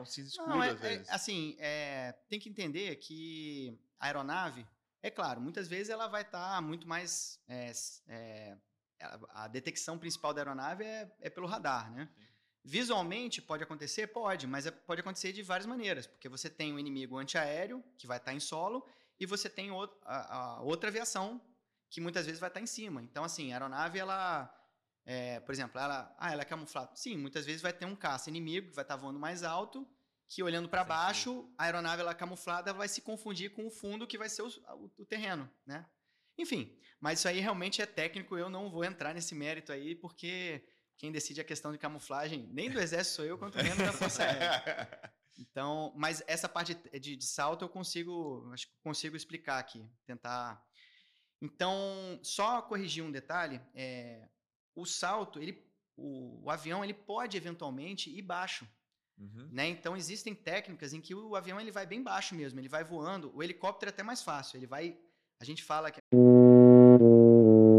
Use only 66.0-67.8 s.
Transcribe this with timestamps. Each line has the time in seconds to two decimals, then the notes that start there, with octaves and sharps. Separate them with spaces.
66.13 B2
67.00 A#2
67.43 A2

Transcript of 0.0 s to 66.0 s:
um cinza escuro Não, é- às vezes. é, assim, é, tem que entender que a aeronave, é claro, muitas vezes ela vai estar muito mais. é, é, a, a detecção principal da aeronave é, é pelo radar, né? Sim. Visualmente pode acontecer? Pode, mas é- pode acontecer de várias maneiras, porque você tem um inimigo antiaéreo, que vai estar em solo, e você tem a, outra aviação, que muitas vezes vai estar em cima. Então, assim, a aeronave, ela. é, por exemplo, ela, ah, ela é camuflada. Sim, muitas vezes vai ter um caça inimigo que vai estar voando mais alto, que olhando para baixo, a aeronave ela camuflada ela vai se confundir com o fundo que vai ser o, o- o terreno, né? Enfim, mas isso aí realmente é técnico, eu não vou entrar nesse mérito aí, porque quem decide a questão de camuflagem, nem do exército sou eu, quanto menos da Força Aérea. Então, mas essa parte de, de salto eu consigo, acho que consigo explicar aqui, tentar. Então, só corrigir um detalhe, é, o salto, ele, o, o avião, ele pode eventualmente ir baixo, Uhum. né? Então existem técnicas em que o avião ele vai bem baixo mesmo, ele vai voando. O helicóptero é até mais fácil, ele vai. A gente fala que